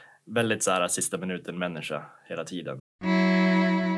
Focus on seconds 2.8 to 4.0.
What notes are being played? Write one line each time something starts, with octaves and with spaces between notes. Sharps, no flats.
F#3 E4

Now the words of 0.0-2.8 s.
väldigt så här sista minuten människa hela tiden.